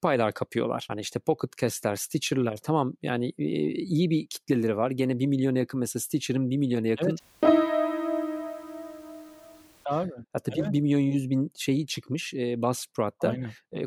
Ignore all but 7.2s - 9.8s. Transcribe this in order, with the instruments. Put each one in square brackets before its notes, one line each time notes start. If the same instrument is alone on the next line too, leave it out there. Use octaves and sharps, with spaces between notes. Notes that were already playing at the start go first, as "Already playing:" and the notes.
[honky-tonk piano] D#4 E4 D#5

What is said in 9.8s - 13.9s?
abi. Hatta evet. 1 milyon 100 bin şeyi çıkmış e, Buzzsprout'ta. E,